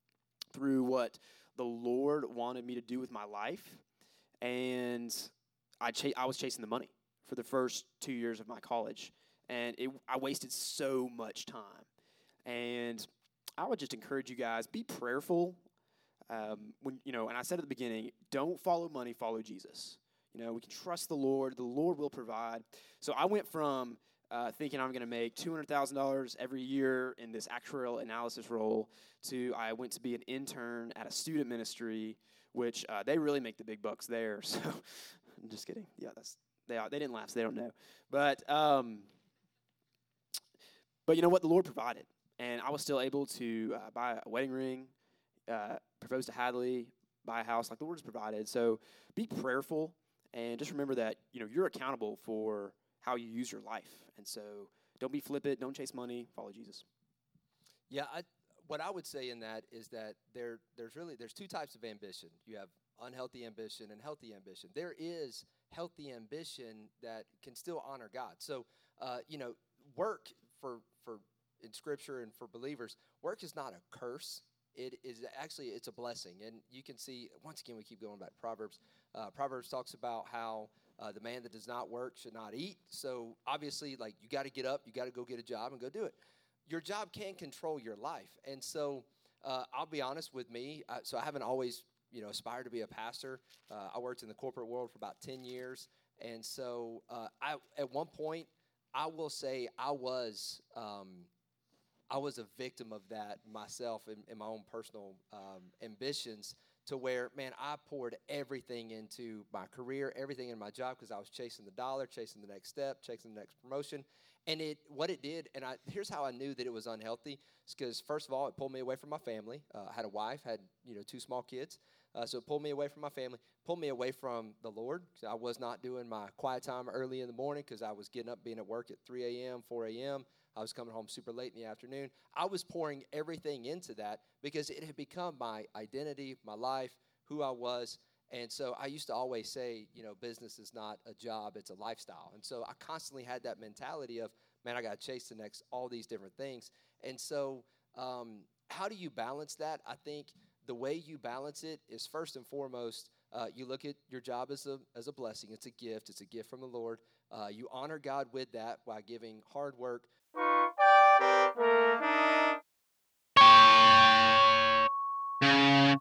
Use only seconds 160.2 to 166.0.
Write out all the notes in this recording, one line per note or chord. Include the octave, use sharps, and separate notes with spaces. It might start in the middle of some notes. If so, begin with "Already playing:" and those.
D#4 F4 B4 C#6
D5 G5
C4 G4 A#4 B4 D5
A3 A#3 A#4
D4 D#4 A#4 D#5 E5
C#5 G5 C#6
C#3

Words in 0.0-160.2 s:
through what the Lord wanted me to do with my life, and I I was chasing the money for the first two years of my college, and it, I wasted so much time. And I would just encourage you guys be prayerful. Um, when you know, and I said at the beginning, don't follow money, follow Jesus. You know, we can trust the Lord. The Lord will provide. So I went from uh, thinking I'm going to make $200,000 every year in this actuarial analysis role to I went to be an intern at a student ministry, which uh, they really make the big bucks there. So I'm just kidding. Yeah, that's they they didn't laugh, so they don't know. But um, but you know what? The Lord provided, and I was still able to uh, buy a wedding ring, uh, propose to Hadley, buy a house. Like the Lord has provided. So be prayerful, and just remember that you know you're accountable for how you use your life. And so don't be flippant. Don't chase money. Follow Jesus. Yeah, I, what I would say in that is that there, there's really there's two types of ambition. You have unhealthy ambition and healthy ambition. There is healthy ambition that can still honor God. So, uh, you know, work for for in Scripture and for believers, work is not a curse. It is actually it's a blessing, and you can see once again we keep going back to Proverbs. Uh, Proverbs talks about how uh, the man that does not work should not eat. So obviously, like you got to get up, you got to go get a job and go do it. Your job can control your life, and so uh, I'll be honest with me. So I haven't always you know aspired to be a pastor. Uh, I worked in the corporate world for about ten years, and so uh, I at one point I will say I was. Um, I was a victim of that myself in, in my own personal um, ambitions to where, man, I poured everything into my career, everything in my job because I was chasing the dollar, chasing the next step, chasing the next promotion. And it, what it did, and I, here's how I knew that it was unhealthy, because first of all, it pulled me away from my family. Uh, I had a wife, had you know two small kids, uh, so it pulled me away from my family, pulled me away from the Lord. I was not doing my quiet time early in the morning because I was getting up, being at work at 3 a.m., 4 a.m. I was coming home super late in the afternoon. I was pouring everything into that because it had become my identity, my life, who I was. And so I used to always say, you know, business is not a job, it's a lifestyle. And so I constantly had that mentality of, man, I got to chase the next, all these different things. And so, um, how do you balance that? I think the way you balance it is first and foremost, uh, you look at your job as a, as a blessing. It's a gift. It's a gift from the Lord. Uh, you honor God with that by giving hard work,